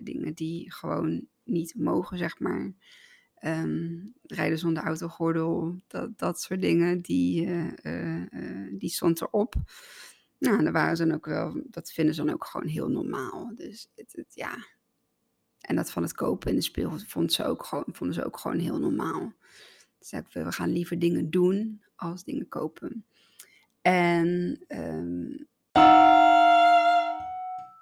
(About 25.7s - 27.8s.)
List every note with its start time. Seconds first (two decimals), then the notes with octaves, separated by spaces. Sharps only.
25.76 D#4 F5 F#5 E6